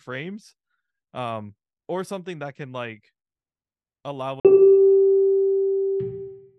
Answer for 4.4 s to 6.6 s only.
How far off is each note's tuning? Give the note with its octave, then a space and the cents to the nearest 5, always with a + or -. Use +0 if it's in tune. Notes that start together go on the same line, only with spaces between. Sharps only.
G4 -10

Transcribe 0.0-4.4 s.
frames um or something that can like allow